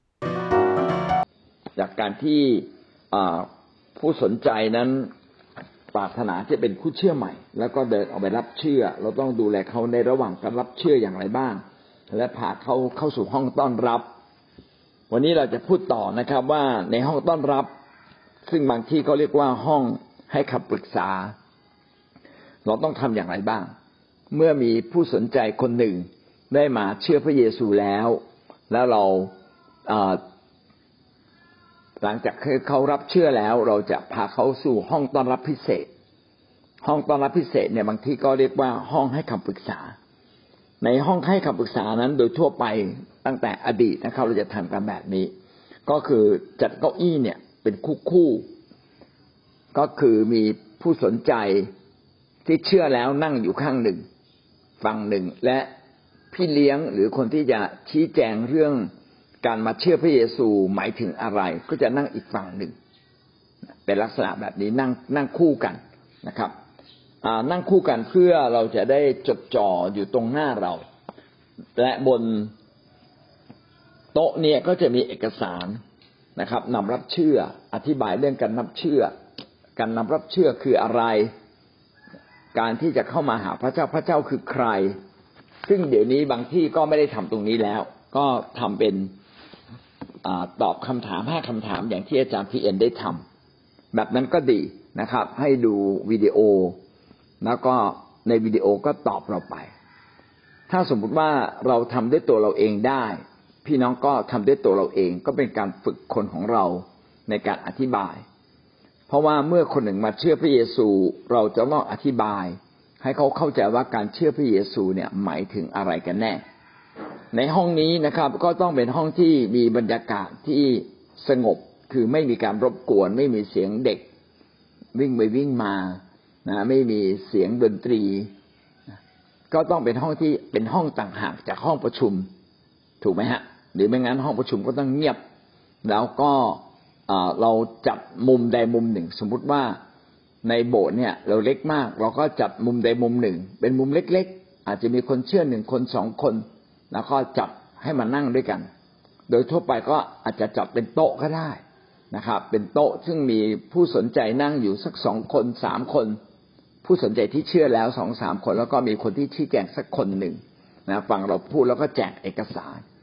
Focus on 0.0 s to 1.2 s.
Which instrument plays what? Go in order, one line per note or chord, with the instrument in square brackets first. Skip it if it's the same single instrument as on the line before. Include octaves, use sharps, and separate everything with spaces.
[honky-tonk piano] B2 F3 [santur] D5
[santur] F#4 B5
[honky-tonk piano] G#2 E4 [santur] A#3 C#4 [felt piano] F#4
[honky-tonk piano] F3 C4 [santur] D5 E5 G5
[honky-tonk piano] D2 F3 C#5
[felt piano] F#5